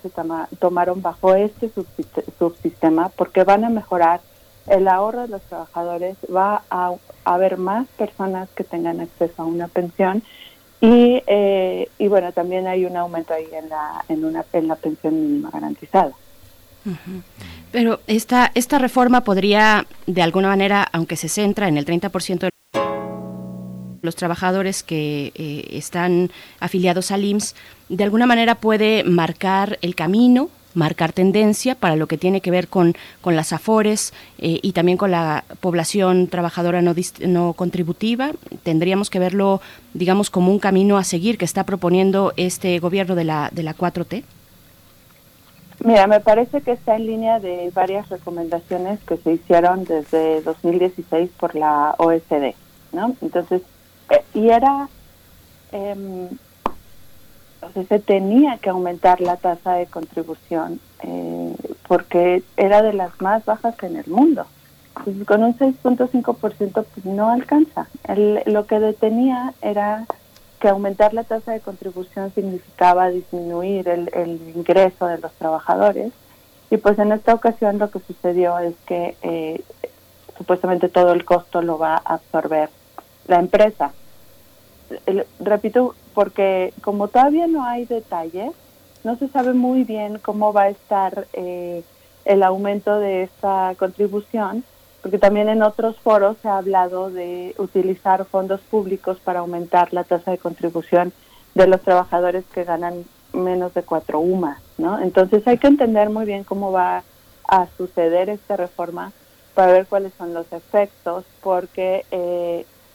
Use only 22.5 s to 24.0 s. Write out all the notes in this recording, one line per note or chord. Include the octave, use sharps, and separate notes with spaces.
B1 A3 E4 G#4 C#5 C6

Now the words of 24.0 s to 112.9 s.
los trabajadores que eh, están afiliados al IMSS, de alguna manera puede marcar el camino marcar tendencia para lo que tiene que ver con, con las AFORES eh, y también con la población trabajadora no, no contributiva. Tendríamos que verlo, digamos, como un camino a seguir que está proponiendo este gobierno de la, de la 4T. Mira, me parece que está en línea de varias recomendaciones que se hicieron desde 2016 por la OSD, ¿no? Entonces, eh, y era... Eh, se tenía que aumentar la tasa de contribución eh, porque era de las más bajas en el mundo. Entonces, con un 6.5% pues no alcanza. lo que detenía era que aumentar la tasa de contribución significaba disminuir el, ingreso de los trabajadores y pues en esta ocasión lo que sucedió es que eh, supuestamente todo el costo lo va a absorber la empresa. repito, porque como todavía no hay detalles, no se sabe muy bien cómo va a estar eh, el aumento de esta contribución, porque también en otros foros se ha hablado de utilizar fondos públicos para aumentar la tasa de contribución de los trabajadores que ganan menos de cuatro UMAS, ¿no? Entonces hay que entender muy bien cómo va a suceder esta reforma para ver cuáles son los efectos, porque eh,